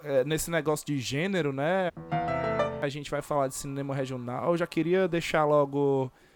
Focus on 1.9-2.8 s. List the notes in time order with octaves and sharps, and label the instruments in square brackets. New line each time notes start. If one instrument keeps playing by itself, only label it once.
[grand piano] E2
E2 F5
C3 E5
A3 E5
D5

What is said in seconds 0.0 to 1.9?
é, nesse negócio de gênero, né?